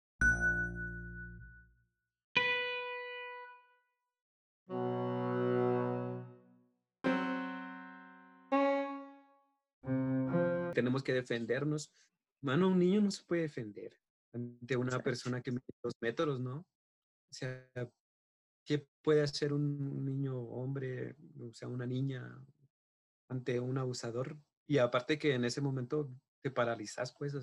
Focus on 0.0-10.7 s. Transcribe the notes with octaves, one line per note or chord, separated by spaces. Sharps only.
A#1 F#6
B4
B2 F#3
F#3 C4
C#4
C3
F3